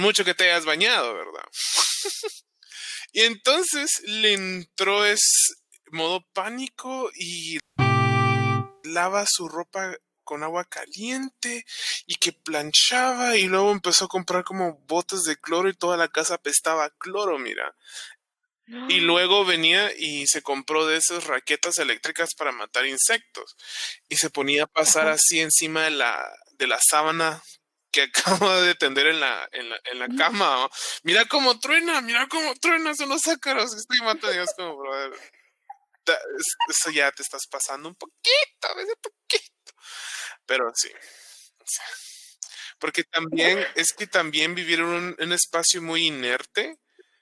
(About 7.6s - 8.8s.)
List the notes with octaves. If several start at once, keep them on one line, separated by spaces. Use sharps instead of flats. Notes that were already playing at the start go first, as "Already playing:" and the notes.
A2 C3 G4 D6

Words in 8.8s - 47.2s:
lava su ropa con agua caliente y que planchaba y luego empezó a comprar como botes de cloro y toda la casa apestaba cloro, mira. Y luego venía y se compró de esas raquetas eléctricas para matar insectos. Y se ponía a pasar así encima de la, de la sábana que acaba de tender en la, en la, en la cama. Mira cómo truena, mira cómo truena, son los ácaros. Estoy matando Dios como, brother. Eso ya te estás pasando un poquito, a veces poquito. Pero sí. Porque también, es que también vivir en un, un espacio muy inerte